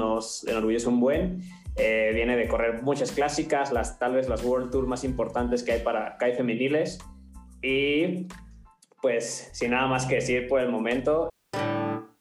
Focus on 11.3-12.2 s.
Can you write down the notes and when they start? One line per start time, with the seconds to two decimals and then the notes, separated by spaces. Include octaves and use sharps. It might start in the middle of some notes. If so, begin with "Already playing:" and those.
11.54 G3
11.56 D3
11.59 A2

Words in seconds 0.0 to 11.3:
nos enorgullece un buen. Eh, viene de correr muchas clásicas, las, tal vez las World Tour más importantes que hay para que hay femeniles. Y pues sin nada más que decir por el momento,